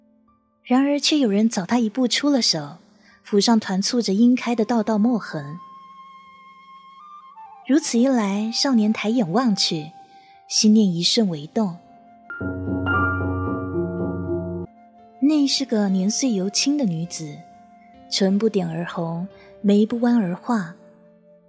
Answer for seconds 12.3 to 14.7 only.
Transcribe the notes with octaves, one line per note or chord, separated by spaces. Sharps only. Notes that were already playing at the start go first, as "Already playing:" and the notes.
Already playing: F6
F#2
F#2
F6
F#2 D6
F#2
F#2
F3
F#2
F3